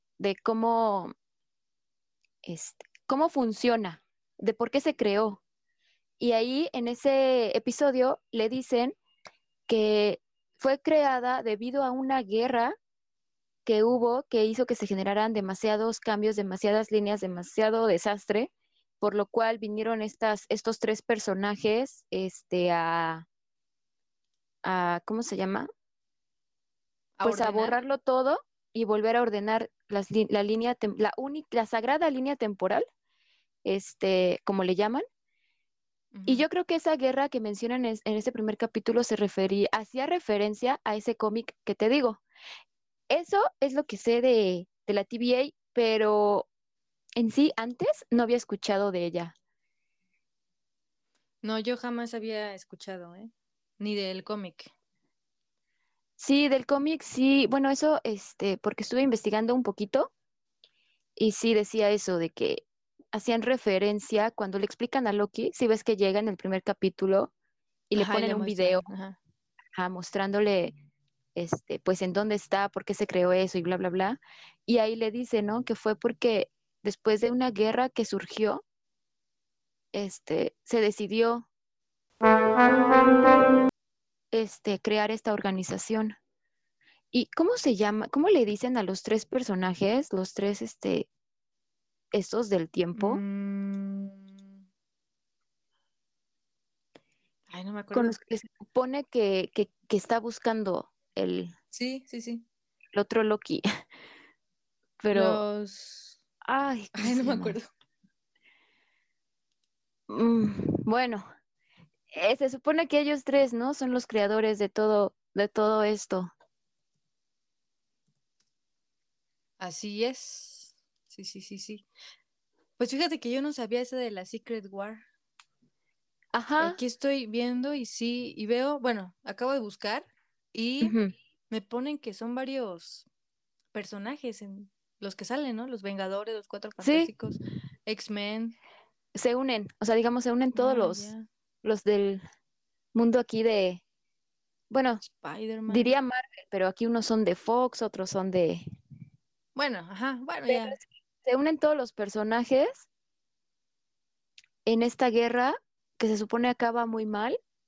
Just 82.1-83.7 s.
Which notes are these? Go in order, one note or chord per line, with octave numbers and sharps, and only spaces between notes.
A3 B4
A4
B3
C4
B3 C4
C4
C4 D4
C4